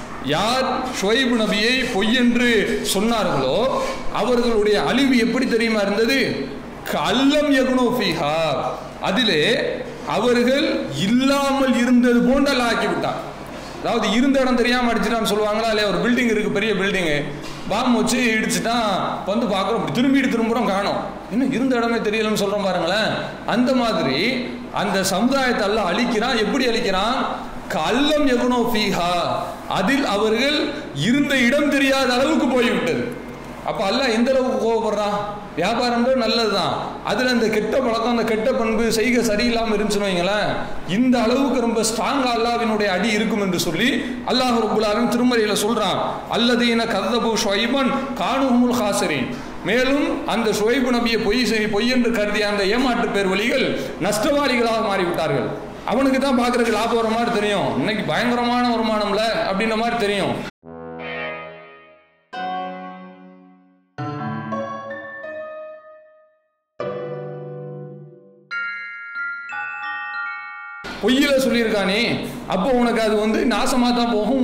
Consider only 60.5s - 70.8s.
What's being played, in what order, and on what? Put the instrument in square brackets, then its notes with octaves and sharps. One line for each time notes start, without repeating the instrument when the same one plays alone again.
[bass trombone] E2
[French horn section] C#3 D#5
[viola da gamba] F#3 C#4 [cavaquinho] C5 F#5
[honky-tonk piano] D3
A2
C#5
A6
D#5
[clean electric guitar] D3 G3 F4 F#4 B4 D5
[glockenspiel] F6 G#6 A#6 C7 C#7 F7
F6 B6
G#5 D6 F#6 A#6 E7
D6 A#6 E7 G7
F6
C#7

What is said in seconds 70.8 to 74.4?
பொய்யில சொல்லியிருக்கானே. அப்போ உனக்கு அது வந்து நாசமாக தான் போகும்.